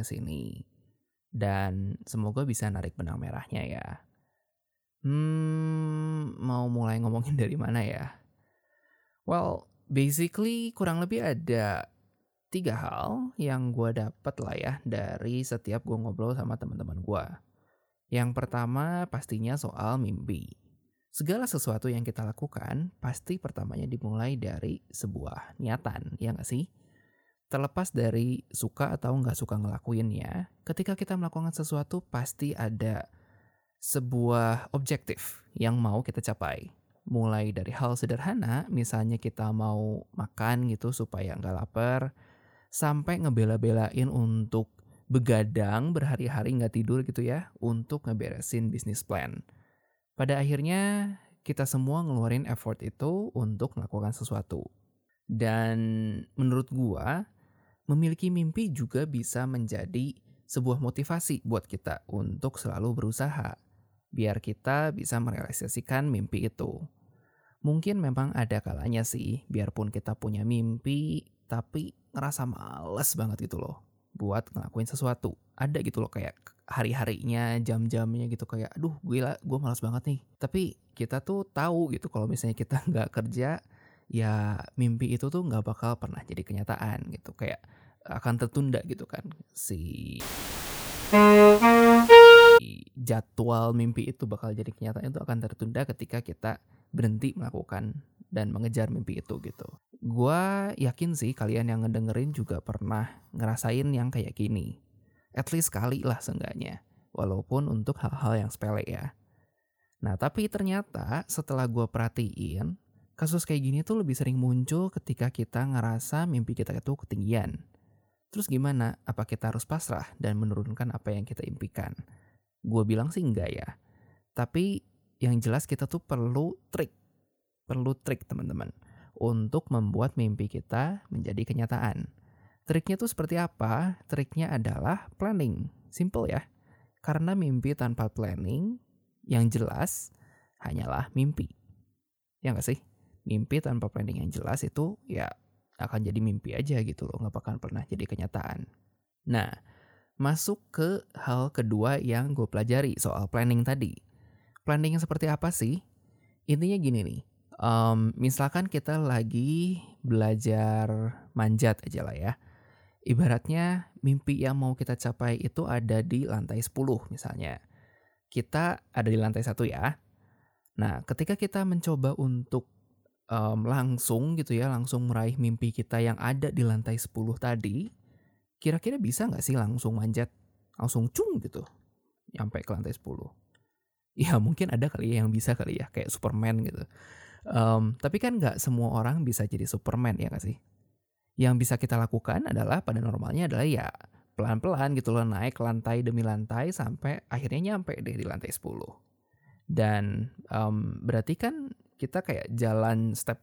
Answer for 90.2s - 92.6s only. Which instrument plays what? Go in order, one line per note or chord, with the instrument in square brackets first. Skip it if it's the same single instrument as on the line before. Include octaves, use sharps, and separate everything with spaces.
[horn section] G#3
A#3
A#4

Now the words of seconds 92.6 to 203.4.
jadwal mimpi itu bakal jadi kenyataan itu akan tertunda ketika kita berhenti melakukan dan mengejar mimpi itu gitu. Gua yakin sih kalian yang ngedengerin juga pernah ngerasain yang kayak gini. At least sekali lah seenggaknya. Walaupun untuk hal-hal yang sepele ya. Nah tapi ternyata setelah gue perhatiin, kasus kayak gini tuh lebih sering muncul ketika kita ngerasa mimpi kita itu ketinggian. Terus gimana? Apa kita harus pasrah dan menurunkan apa yang kita impikan? Gue bilang sih enggak ya. Tapi yang jelas kita tuh perlu trik. Perlu trik teman-teman. Untuk membuat mimpi kita menjadi kenyataan. Triknya tuh seperti apa? Triknya adalah planning. Simple ya. Karena mimpi tanpa planning yang jelas hanyalah mimpi. Ya nggak sih? mimpi tanpa planning yang jelas itu ya akan jadi mimpi aja gitu loh, nggak bakal pernah jadi kenyataan. Nah, masuk ke hal kedua yang gue pelajari soal planning tadi. Planning yang seperti apa sih? Intinya gini nih, um, misalkan kita lagi belajar manjat aja lah ya. Ibaratnya mimpi yang mau kita capai itu ada di lantai 10 misalnya. Kita ada di lantai satu ya. Nah, ketika kita mencoba untuk um, langsung gitu ya, langsung meraih mimpi kita yang ada di lantai 10 tadi, kira-kira bisa nggak sih langsung manjat, langsung cung gitu, nyampe ke lantai 10? Ya mungkin ada kali ya yang bisa kali ya, kayak Superman gitu. Um, tapi kan nggak semua orang bisa jadi Superman ya nggak sih? Yang bisa kita lakukan adalah pada normalnya adalah ya pelan-pelan gitu loh naik lantai demi lantai sampai akhirnya nyampe deh di lantai 10. Dan um, berarti kan kita kayak jalan step